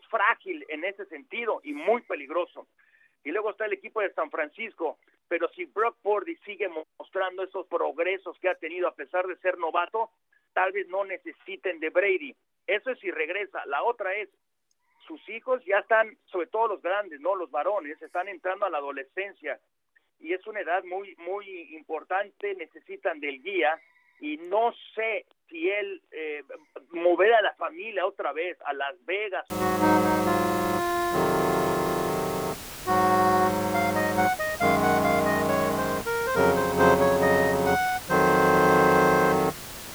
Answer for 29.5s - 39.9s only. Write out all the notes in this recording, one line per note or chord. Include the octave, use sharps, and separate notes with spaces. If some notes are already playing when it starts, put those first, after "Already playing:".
Already playing: G#2 F#3
F#4
D#4
D#4
F4
F2 C3 D#3 F#3
G#2 F#3 F#4
F5
D#5
F#5
D#5
F#2 D#3 G#3 F5
F#5
F5
D#5
C#5
C5
A#4
C5
F2 C#3 F#3 A#4
C5
C5
C#5
D#5
F#5
F2 D#3 F#3 C5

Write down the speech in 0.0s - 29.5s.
frágil en ese sentido y muy peligroso. Y luego está el equipo de San Francisco, pero si Brock Purdy sigue mostrando esos progresos que ha tenido a pesar de ser novato, tal vez no necesiten de Brady. Eso es si regresa. La otra es, sus hijos ya están, sobre todo los grandes, no los varones, están entrando a la adolescencia y es una edad muy, muy importante, necesitan del guía y no sé si él eh, mover a la familia otra vez a Las Vegas